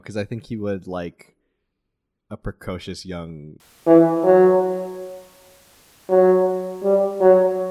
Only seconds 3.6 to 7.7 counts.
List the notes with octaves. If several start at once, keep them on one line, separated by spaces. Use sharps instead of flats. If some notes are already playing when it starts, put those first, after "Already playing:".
E3
F#3
F#3
G3
F#3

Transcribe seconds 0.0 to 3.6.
because I think he would like a precocious young